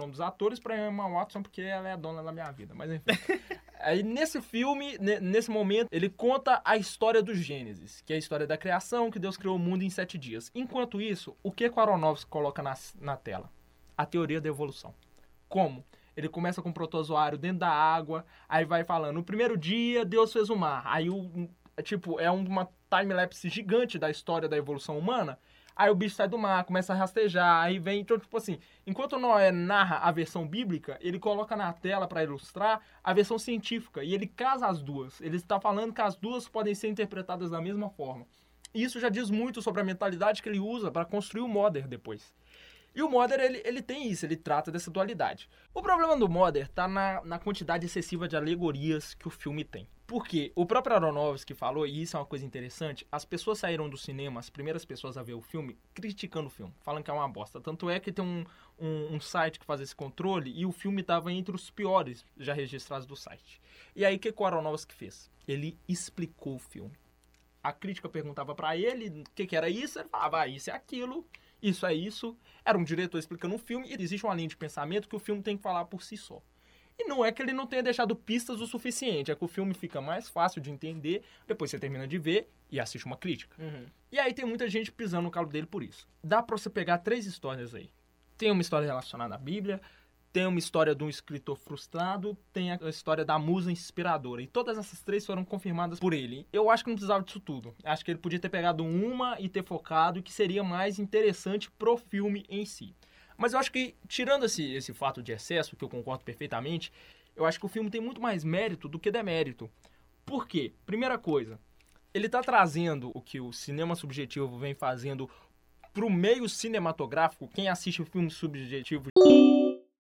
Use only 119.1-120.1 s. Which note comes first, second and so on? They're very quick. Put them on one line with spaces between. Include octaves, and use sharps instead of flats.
F#4 D5 D4 C4